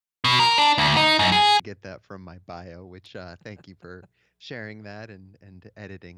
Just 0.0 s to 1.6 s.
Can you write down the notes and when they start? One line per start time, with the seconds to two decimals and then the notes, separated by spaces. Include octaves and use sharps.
0.24 B2
0.39 A#4
0.58 D4
0.78 D2
0.97 D#4
1.19 F#2
1.32 G#4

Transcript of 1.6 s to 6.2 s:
get that from my bio, which uh, thank you for sharing that and, and editing